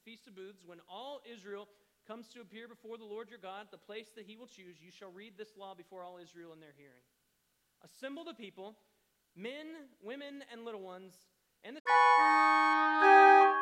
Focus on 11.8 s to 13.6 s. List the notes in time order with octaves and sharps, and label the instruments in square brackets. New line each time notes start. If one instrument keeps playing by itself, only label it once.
[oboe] B4 [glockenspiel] G#5 A6 [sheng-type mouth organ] C#6
[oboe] D#4 [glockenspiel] A#6
[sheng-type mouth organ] G4 G#5 [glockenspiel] G6 G#6
[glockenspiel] C#6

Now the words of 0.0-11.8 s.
Feast of Booths, when all Israel comes to appear before the Lord your God, the place that he will choose, you shall read this law before all Israel in their hearing. Assemble the people, men, women, and little ones, and the